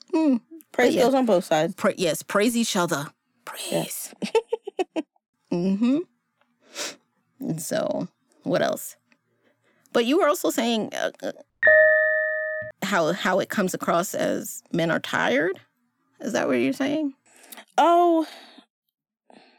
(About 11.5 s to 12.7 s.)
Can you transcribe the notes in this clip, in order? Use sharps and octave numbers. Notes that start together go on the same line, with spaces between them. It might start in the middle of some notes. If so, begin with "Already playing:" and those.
D#5 A6 A#6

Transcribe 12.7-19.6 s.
how how it comes across as men are tired. Is that what you're saying? Oh,